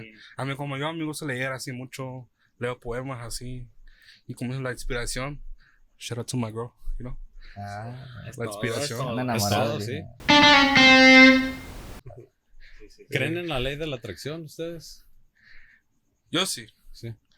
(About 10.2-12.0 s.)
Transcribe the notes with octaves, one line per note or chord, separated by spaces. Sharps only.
D4
D4
C#4
C4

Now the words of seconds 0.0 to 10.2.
Sí. A mí, como yo, a mí me gusta leer así mucho, leo poemas así, y como es la inspiración, shout out to my girl, you know. Ah, Es La todo, inspiración. es todo. una Es enamorada. todo, dice.